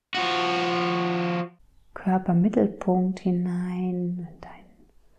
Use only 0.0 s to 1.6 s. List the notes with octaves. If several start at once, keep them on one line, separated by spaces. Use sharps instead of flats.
F3 F#4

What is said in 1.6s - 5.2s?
Körpermittelpunkt hinein, in deinen